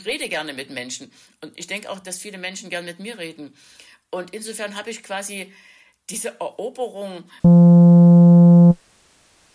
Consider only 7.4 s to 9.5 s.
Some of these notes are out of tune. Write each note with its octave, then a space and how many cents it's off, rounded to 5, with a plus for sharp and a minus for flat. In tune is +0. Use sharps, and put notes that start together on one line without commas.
F3 -20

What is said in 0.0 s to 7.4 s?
rede gerne mit Menschen und ich denke auch, dass viele Menschen gerne mit mir reden. Und insofern habe ich quasi diese Eroberung